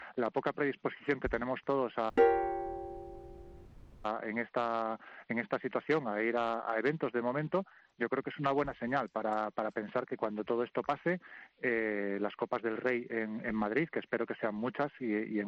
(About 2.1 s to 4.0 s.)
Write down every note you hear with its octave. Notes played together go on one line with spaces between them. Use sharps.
F4 G4 A#4 C#5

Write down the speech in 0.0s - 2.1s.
la poca predisposición que tenemos todos